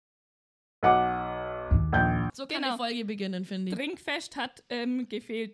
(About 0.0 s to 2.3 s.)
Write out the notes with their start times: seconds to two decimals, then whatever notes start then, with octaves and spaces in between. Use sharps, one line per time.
0.83 B1 F#5 D6
1.71 D#2 D#3
1.93 A#1 G6